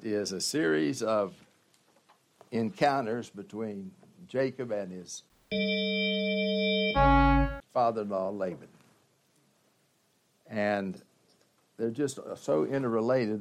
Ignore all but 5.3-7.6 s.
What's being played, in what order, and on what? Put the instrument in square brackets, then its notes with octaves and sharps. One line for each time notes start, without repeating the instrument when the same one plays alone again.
[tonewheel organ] G3 A4 D#5
[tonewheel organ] G#1 C#3 [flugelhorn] C#4